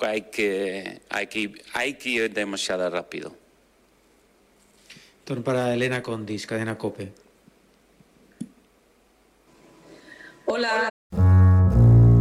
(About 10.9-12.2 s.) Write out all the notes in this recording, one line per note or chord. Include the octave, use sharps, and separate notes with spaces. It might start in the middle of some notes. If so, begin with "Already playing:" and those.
F#2
A#1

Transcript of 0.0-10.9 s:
hay que, hay que, hay que ir demasiado rápido. Turno para Elena Condis, Cadena Cope. Hola,